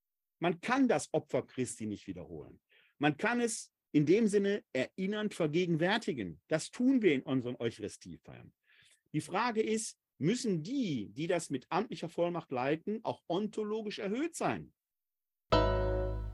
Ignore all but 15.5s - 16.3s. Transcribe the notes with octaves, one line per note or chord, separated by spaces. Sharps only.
G#1 F#3 D#4 B4 E5